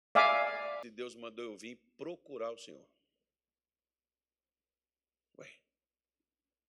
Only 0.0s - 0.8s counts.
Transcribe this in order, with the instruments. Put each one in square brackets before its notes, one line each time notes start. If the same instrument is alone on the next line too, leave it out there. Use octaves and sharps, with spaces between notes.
[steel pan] D5 E5 F5 G#5 D6